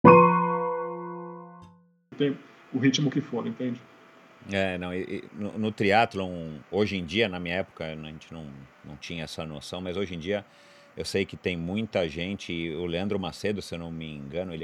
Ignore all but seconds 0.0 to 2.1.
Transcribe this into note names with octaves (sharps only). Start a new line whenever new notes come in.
F3 B4 A#5 C6 C#6 D#7